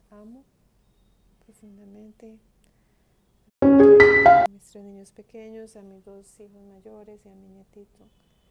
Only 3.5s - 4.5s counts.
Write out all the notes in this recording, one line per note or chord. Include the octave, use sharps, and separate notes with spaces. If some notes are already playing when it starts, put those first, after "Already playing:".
C#4
G#4
B6
F5